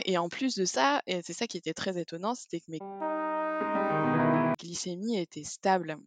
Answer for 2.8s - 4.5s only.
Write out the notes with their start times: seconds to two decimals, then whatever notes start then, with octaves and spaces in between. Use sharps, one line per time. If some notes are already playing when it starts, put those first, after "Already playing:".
Already playing: G3
3.02 D#4
3.61 G#3
3.75 G3
3.89 D#3
4.03 B2
4.13 E3
4.18 D#3 E4
4.34 E3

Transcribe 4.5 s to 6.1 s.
glycémies étaient stables.